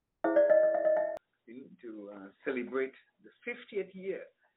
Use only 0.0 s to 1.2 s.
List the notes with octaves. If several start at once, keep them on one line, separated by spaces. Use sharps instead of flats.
E4 G#4 C5 E5
D5
D#5
D#5
E5
D#5
E5